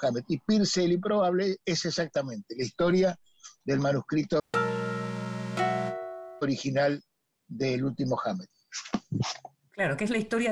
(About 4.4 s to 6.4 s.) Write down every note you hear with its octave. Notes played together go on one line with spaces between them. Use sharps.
B2 F#3 G#3 A#4 A5 E6 F6
F#4 E5